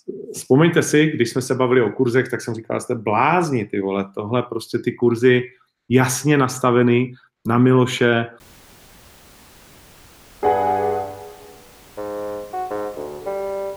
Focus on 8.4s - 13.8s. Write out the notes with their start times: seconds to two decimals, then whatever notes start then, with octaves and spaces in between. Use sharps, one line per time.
10.43 G2 G#4 F#5 G#5
11.98 G#2
12.53 F#4
12.70 G#2
12.96 D2
13.26 G3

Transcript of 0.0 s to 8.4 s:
vzpomeňte si, když jsme se bavili o kurzech, tak jsem říkal, jste blázni, ty vole, tohle prostě ty kurzy, jasně nastavený na Miloše,